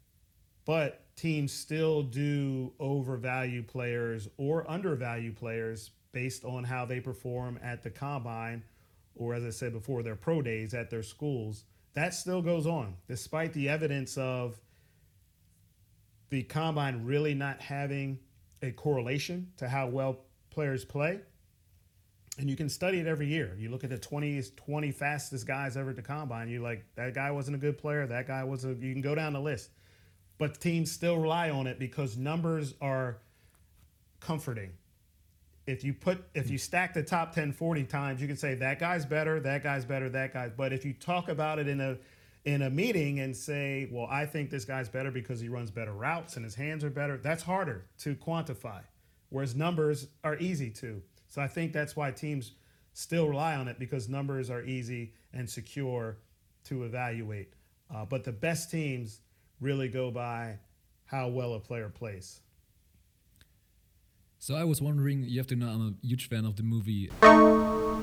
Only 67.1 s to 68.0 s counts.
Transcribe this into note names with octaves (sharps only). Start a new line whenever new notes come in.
A3 D#4 C#6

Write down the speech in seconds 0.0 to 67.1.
But teams still do overvalue players or undervalue players based on how they perform at the combine or as I said before their pro days at their schools. That still goes on despite the evidence of the combine really not having a correlation to how well players play and you can study it every year. You look at the 20, 20 fastest guys ever to combine. You're like that guy wasn't a good player. That guy was a. You can go down the list, but teams still rely on it because numbers are comforting. If you put if you stack the top 10 40 times, you can say that guy's better, that guy's better, that guy. But if you talk about it in a in a meeting and say, well, I think this guy's better because he runs better routes and his hands are better, that's harder to quantify. Whereas numbers are easy to. So I think that's why teams still rely on it because numbers are easy and secure to evaluate. Uh, but the best teams really go by how well a player plays. So I was wondering, you have to know I'm a huge fan of the movie